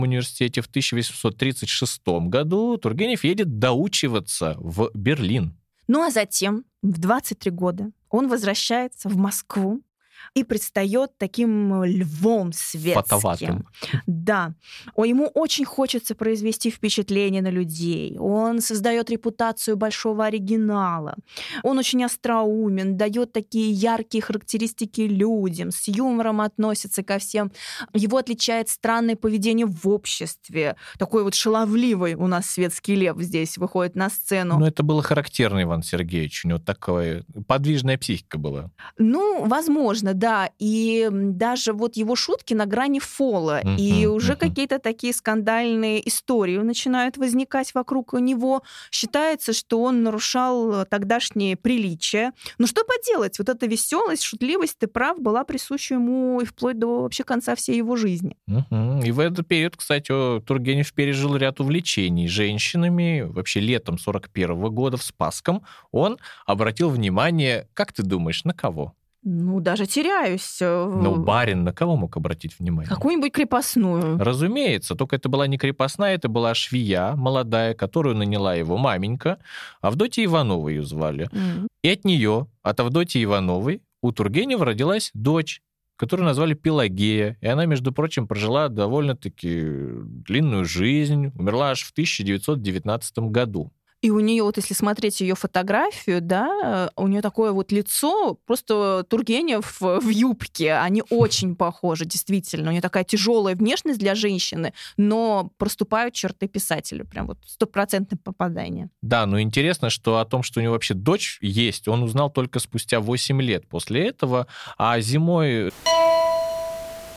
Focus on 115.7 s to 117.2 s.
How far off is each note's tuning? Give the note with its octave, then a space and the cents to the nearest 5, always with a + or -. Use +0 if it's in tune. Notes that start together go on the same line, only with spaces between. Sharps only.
E5 +0 B5 +0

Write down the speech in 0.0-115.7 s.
университете в 1836 году Тургенев едет доучиваться в Берлин. Ну а затем, в 23 года, он возвращается в Москву, и предстает таким львом светским. Фотоватым. Да. О, ему очень хочется произвести впечатление на людей. Он создает репутацию большого оригинала. Он очень остроумен, дает такие яркие характеристики людям, с юмором относится ко всем. Его отличает странное поведение в обществе. Такой вот шаловливый у нас светский лев здесь выходит на сцену. Ну, это было характерно, Иван Сергеевич. У него такая подвижная психика была. Ну, возможно, да, и даже вот его шутки на грани фола, uh-huh, и уже uh-huh. какие-то такие скандальные истории начинают возникать вокруг него. Считается, что он нарушал тогдашние приличия. Но что поделать, вот эта веселость, шутливость, ты прав, была присуща ему и вплоть до вообще конца всей его жизни. Uh-huh. И в этот период, кстати, Тургенев пережил ряд увлечений женщинами. Вообще летом 41 года в Спасском он обратил внимание, как ты думаешь, на кого? Ну, даже теряюсь. Ну, барин на кого мог обратить внимание? Какую-нибудь крепостную. Разумеется, только это была не крепостная, это была швея молодая, которую наняла его маменька. Авдотья Иванова ее звали. Mm. И от нее, от Авдотьи Ивановой, у Тургенева родилась дочь, которую назвали Пелагея. И она, между прочим, прожила довольно-таки длинную жизнь, умерла аж в 1919 году. И у нее, вот если смотреть ее фотографию, да, у нее такое вот лицо, просто Тургенев в юбке. Они очень похожи, действительно. У нее такая тяжелая внешность для женщины, но проступают черты писателя. Прям вот стопроцентное попадание. Да, но интересно, что о том, что у него вообще дочь есть, он узнал только спустя 8 лет после этого. А зимой